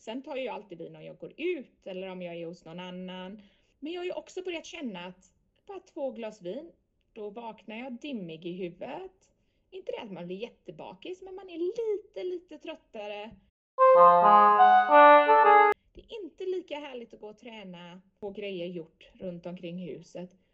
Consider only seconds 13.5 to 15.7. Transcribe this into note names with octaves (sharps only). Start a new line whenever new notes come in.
C5
F3
G#3
F#5
D4
A4
G#4